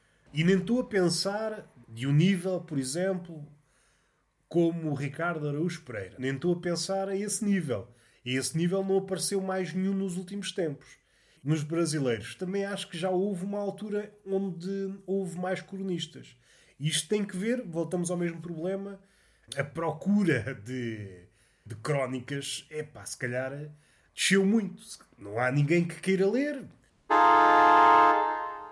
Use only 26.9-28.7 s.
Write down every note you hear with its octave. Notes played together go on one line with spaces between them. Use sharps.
D#4 F4 G#4 A4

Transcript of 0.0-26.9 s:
E nem estou a pensar de um nível, por exemplo, como o Ricardo Araújo Pereira. Nem estou a pensar a esse nível. E esse nível não apareceu mais nenhum nos últimos tempos. Nos brasileiros, também acho que já houve uma altura onde houve mais cronistas. Isto tem que ver, voltamos ao mesmo problema, a procura de, de crónicas, é pá, se calhar desceu muito. Não há ninguém que queira ler.